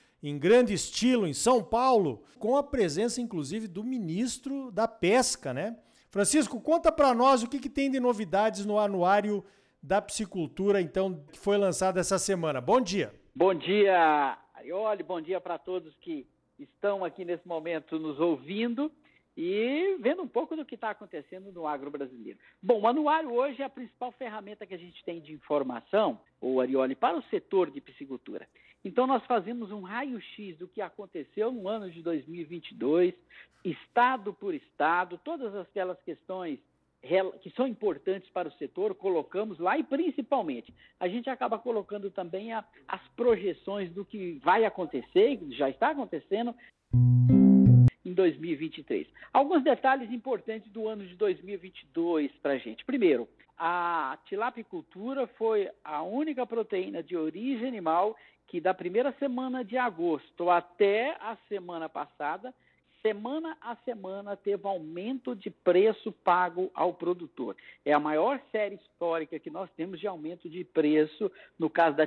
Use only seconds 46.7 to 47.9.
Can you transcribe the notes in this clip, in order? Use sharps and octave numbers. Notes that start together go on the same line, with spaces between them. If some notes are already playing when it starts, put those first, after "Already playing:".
B2
G3 C4
B2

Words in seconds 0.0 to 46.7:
em grande estilo, em São Paulo, com a presença inclusive do ministro da Pesca, né? Francisco, conta para nós o que, que tem de novidades no anuário da piscicultura, então, que foi lançado essa semana. Bom dia. Bom dia, Arioli, bom dia para todos que estão aqui nesse momento nos ouvindo e vendo um pouco do que está acontecendo no agro brasileiro. Bom, o anuário hoje é a principal ferramenta que a gente tem de informação, o Arioli, para o setor de piscicultura. Então, nós fazemos um raio-x do que aconteceu no ano de 2022, estado por estado, todas aquelas questões que são importantes para o setor, colocamos lá e principalmente a gente acaba colocando também a, as projeções do que vai acontecer, já está acontecendo